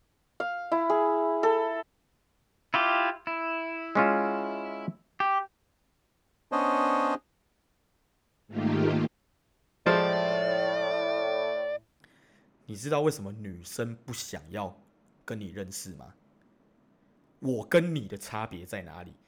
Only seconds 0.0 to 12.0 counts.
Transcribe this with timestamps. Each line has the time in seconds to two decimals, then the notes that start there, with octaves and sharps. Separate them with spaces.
0.40 F5
0.72 E4
0.90 G#4
1.43 A4
2.74 E4 F4 G4
3.27 E4
3.95 G#3 C#4 F4
5.20 G4
6.52 B3 C#4 D4 C5 C#5 D#5
8.48 G#2 D#3 A3 A#3 F4 G4
9.86 A2 F3 G#3 C5 D5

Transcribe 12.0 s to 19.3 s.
你知道为什么女生不想要跟你认识吗？我跟你的差别在哪里？